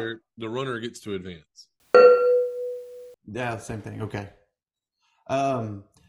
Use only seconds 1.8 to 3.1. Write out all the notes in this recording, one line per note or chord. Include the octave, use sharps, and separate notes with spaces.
B4